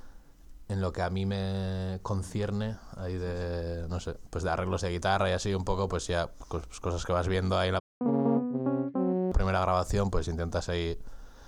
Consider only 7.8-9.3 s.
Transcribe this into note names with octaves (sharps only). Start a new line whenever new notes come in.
B3
C#3 A#3
A#3
B3
C3
C#4
F#3 C4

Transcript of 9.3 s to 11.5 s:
primera grabación, pues intentas ahí